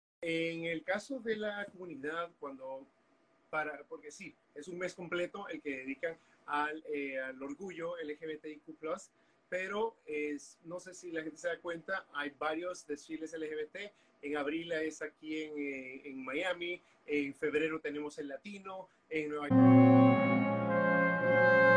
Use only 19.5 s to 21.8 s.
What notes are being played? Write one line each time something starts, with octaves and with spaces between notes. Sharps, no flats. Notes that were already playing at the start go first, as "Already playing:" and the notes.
Already playing: A#2 F#3 C4
C#5
F3 G#3 C#4
C5
A#2 F#3 C#4 C5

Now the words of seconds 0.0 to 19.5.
en el caso de la comunidad, cuando para, porque sí, es un mes completo el que dedican al, eh, al orgullo LGBTIQ+, pero es, no sé si la gente se da cuenta, hay varios desfiles LGBT. En abril es aquí en, eh, en, Miami, en febrero tenemos el latino, en Nueva